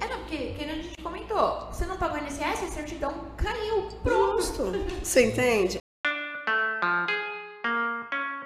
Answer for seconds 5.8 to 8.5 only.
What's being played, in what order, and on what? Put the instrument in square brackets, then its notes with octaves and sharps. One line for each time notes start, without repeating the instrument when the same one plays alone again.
[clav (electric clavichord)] D4
A3
F3
G#4
A#3
C#4